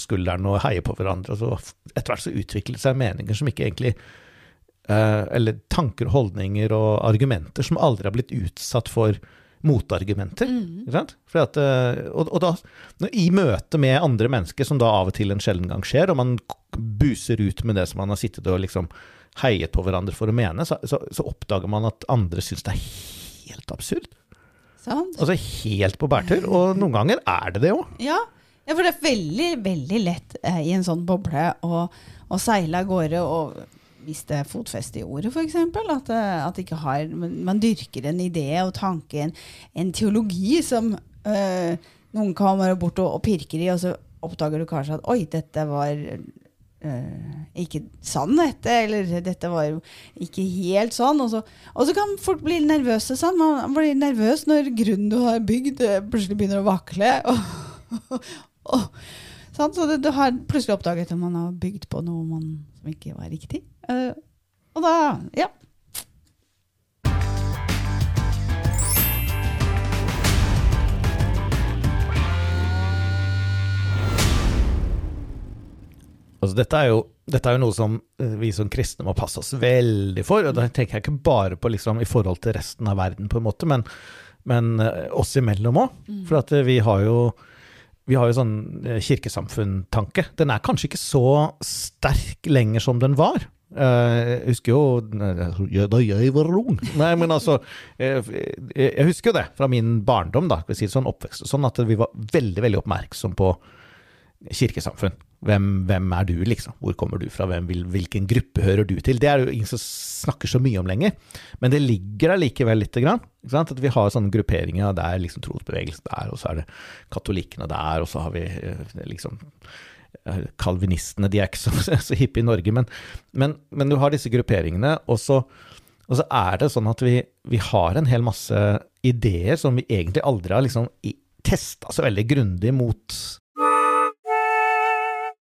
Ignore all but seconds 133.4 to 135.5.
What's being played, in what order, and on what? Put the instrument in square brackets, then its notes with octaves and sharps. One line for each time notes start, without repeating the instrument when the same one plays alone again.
[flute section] D4 A4 B4 D#6
A4 F#5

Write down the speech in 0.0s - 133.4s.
skulderen og heier på hverandre, og så etter hvert så utvikler det seg meninger som ikke egentlig eh, Eller tanker, holdninger og argumenter som aldri har blitt utsatt for motargumenter. Ikke sant? At, eh, og, da, I møte med andre mennesker, som da av og til en sjelden gang skjer, og man buser ut med det som man har sittet og liksom heiet på hverandre for å mene, så, så, så oppdager man at andre syns det er helt absurd. Sant? Altså helt på bærtur. Og noen ganger er det det òg. Ja. ja, for det er veldig, veldig lett eh, i en sånn boble å, å seile av gårde og miste fotfeste i ordet, f.eks. At, eh, at ikke har, man, dyrker en idé og tanke, en, en teologi som eh, noen kommer bort og, og pirker i, og så oppdager du kanskje at oi, dette var eh, ikke dette, eller dette var jo ikke helt sånn. Og så, og så kan folk bli nervøse. Sånn. Man blir nervøs når grunnen du har bygd, eh, plutselig begynner å vakle. Og, og, sånn. Så det, du har plutselig oppdaget at man har bygd på noe man, som ikke var riktig. Uh, og da Ja. Altså, dette, er jo, dette er jo noe som eh, vi som kristne må passe oss veldig for. og Da tenker jeg ikke bare på liksom, i forhold til resten av verden, på en måte, men, men eh, oss imellom òg. For at eh, vi har jo vi har jo sånn kirkesamfunntanke. Den er kanskje ikke så sterk lenger som den var. Jeg husker jo ja, Da jeg var ung Nei, men altså Jeg husker jo det fra min barndom, da, skal vi si sånn oppvekst, og sånn at vi var veldig, veldig oppmerksom på kirkesamfunn. Hvem, hvem er du, liksom? Hvor kommer du fra? Hvem, vil- hvilken gruppe hører du til? Det er jo ingen som snakker så mye om lenger, men det ligger der likevel lite grann. At vi har sånne grupperinger, det er liksom trosbevegelsen der, og så er det katolikkene der, og så har vi eh, liksom eh, Kalvinistene, de er ikke så, så hippe i Norge, men, men, men du har disse grupperingene, og så, og så er det sånn at vi, vi har en hel masse ideer som vi egentlig aldri har liksom testa så veldig grundig mot,